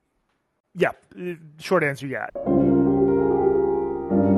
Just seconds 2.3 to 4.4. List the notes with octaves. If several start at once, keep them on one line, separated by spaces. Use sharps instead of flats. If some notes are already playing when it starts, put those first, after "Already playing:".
C#5
C#2 C#3 G3 C#4 F4 C5
A#4
G4
A#4
G#4
G4
G#4
G2 G3 C#4 F4 A#4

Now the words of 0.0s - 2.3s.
yeah, short answer, yeah.